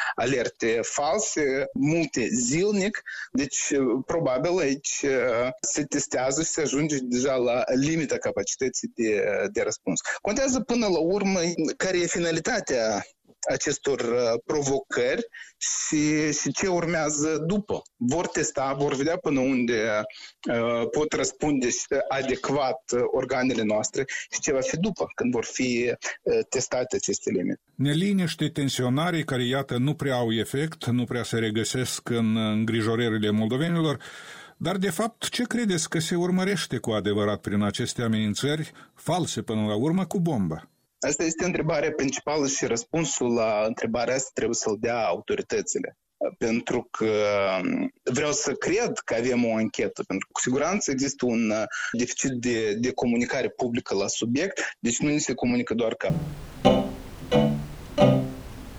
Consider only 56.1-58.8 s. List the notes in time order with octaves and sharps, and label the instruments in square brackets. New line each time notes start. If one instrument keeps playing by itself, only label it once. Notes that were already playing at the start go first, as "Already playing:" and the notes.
Already playing: [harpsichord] E2 D3
B2 G3 C4 E4 A4
D3 A3 E4 B4
C3 G3 B3 D4